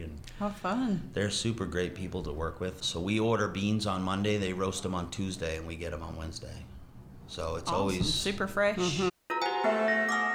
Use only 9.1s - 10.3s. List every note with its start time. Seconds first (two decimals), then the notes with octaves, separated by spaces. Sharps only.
9.30 F4 F#4 B4 A#5 E6
9.42 G4 C5 F#5 G#5
9.64 A3 B3 C5 E5
9.88 A#6
10.09 F#5 G#5 D6 D#6 F6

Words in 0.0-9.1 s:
And How fun. they're super great people to work with. So we order beans on Monday, they roast them on Tuesday, and we get them on Wednesday. So it's Awesome. always super fresh.